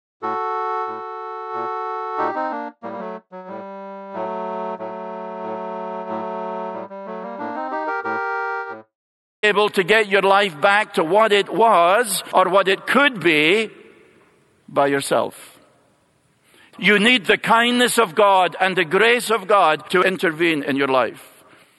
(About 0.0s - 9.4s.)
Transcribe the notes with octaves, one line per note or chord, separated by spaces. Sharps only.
A2 F#4 A4
A2
A#2
A#2 D#4 G4
C4 D#4
A#3 D4
A2 G3 A#3
A#3
F#3 A3
F#3
A2 G3
A2 F#3 A3
A2 F#3 A3
A2
A2
A2 G3
G3
F#3 A3
G3 A#3
A2 A#3 D4
C4 D#4
D#4 G4
G4 A#4
A2 G4 A#4
A2